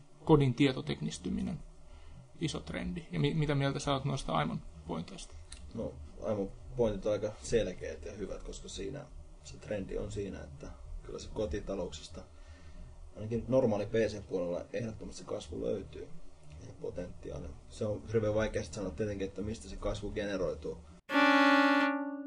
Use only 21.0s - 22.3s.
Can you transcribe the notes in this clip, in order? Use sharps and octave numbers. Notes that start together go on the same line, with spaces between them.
C#4 D4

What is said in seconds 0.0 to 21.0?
kodin tietoteknistyminen iso trendi? Ja mi- mitä mieltä sä oot noista Aimon pointeista? No, Aimon pointit on aika selkeät ja hyvät, koska siinä se trendi on siinä, että kyllä se kotitalouksista, ainakin normaali PC-puolella ehdottomasti kasvu löytyy ja potentiaali. Se on hirveän vaikea sanoa tietenkin, että mistä se kasvu generoituu.